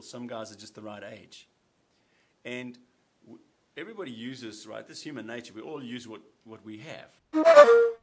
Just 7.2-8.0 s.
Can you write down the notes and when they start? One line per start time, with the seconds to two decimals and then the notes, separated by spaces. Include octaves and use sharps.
7.34 D#4
7.44 E5
7.55 D5
7.66 A#4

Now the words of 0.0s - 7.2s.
Some guys are just the right age. And everybody uses, right, this human nature, we all use what, what we have.